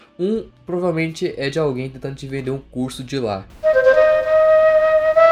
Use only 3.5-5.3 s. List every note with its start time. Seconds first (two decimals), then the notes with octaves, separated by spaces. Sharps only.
3.64 D#5
3.74 C5
3.85 C5
3.95 D#5
4.24 D#5
5.15 E5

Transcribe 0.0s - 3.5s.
um provavelmente é de alguém tentando te vender um curso de lá.